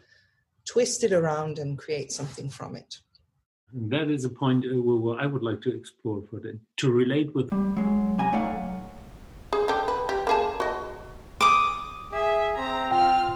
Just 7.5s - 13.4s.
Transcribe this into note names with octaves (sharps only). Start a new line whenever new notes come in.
G3
F#3 G#3
C3 G#5 A#5
F#3 A3 D#4 D5 F5 F#5
G#4
D3 G5
B4
G4
A#3 G#4 A5
F#4 D#5
D6 D#6
G#4 E5
C4 A#5
F4 G5 F6